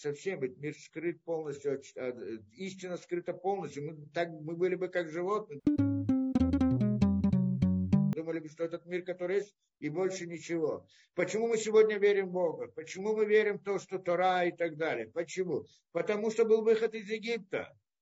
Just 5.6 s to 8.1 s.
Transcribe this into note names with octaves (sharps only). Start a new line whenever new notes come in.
D4
G#2 C#4
C4
B3
E2 C4
C#4
C4
B2
G#3
F2 G3
G3
C3 F#3
F#2 F#3
D3 G3